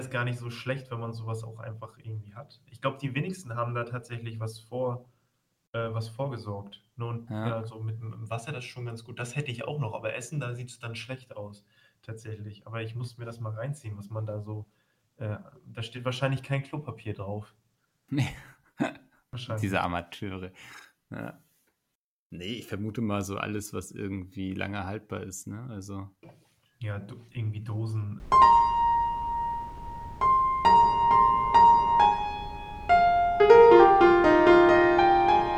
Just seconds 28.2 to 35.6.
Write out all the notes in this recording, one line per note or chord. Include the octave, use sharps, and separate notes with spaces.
C6
A#5
C6
A#5
C6
A#5
G#5
F5
G#4
A#4
F4
G4
F4
D#4
F4
D#5
G5
G#5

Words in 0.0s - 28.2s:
das gar nicht so schlecht, wenn man sowas auch einfach irgendwie hat. Ich glaube, die wenigsten haben da tatsächlich was vor, äh, was vorgesorgt. Nun, Ja. ja, so mit dem Wasser das ist schon ganz gut. Das hätte ich auch noch, aber Essen, da sieht es dann schlecht aus, tatsächlich. Aber ich muss mir das mal reinziehen, was man da so. Äh, da steht wahrscheinlich kein Klopapier drauf. Nee. Wahrscheinlich. Diese Amateure. Ja. Nee, ich vermute mal so alles, was irgendwie lange haltbar ist, ne? Also. Ja, do- irgendwie Dosen.